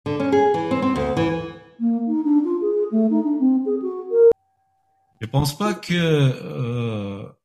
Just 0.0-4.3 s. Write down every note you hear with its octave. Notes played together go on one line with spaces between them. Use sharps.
D3
C#4
G#4
E3
C4
C4
D2
E3
A#3
D#4
D4
F4
G#4
A3
D#4
D4
C4
G#4
F#4
A#4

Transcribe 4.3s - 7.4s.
Je pense pas que euh,